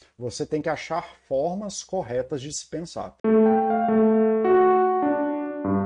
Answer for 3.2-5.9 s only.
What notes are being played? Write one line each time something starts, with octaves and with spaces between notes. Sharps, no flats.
A3
G5
F5
A3
F#4
D4
G2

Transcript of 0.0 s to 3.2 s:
Você tem que achar formas corretas de se pensar.